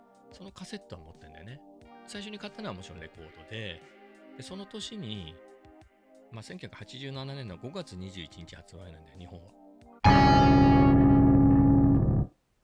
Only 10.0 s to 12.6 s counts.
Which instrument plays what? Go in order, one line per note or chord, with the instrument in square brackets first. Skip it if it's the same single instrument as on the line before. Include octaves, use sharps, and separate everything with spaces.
[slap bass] D1 C2 G2 [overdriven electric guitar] C#4 G#5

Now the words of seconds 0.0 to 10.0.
そのカセットは持ってんだよね。最初に買ったのはもちろんレコードで、でその年に、まあ、1987年の5月21日発売なんだよ、日本は。